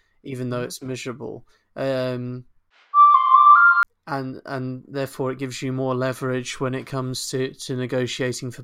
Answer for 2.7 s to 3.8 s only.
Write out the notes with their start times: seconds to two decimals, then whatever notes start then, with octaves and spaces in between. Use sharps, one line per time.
2.94 D6
3.14 C6
3.34 D6
3.55 F6